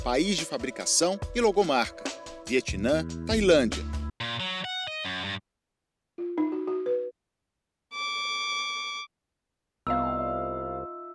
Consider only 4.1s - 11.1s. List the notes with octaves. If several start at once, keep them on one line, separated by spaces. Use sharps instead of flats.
A#2
F#3
F#5
D#5
F#2
G2
F4
D#4
F#4
F#4
B4
C#6 D6
C2 B3 D#4 F4 E5 F5 E6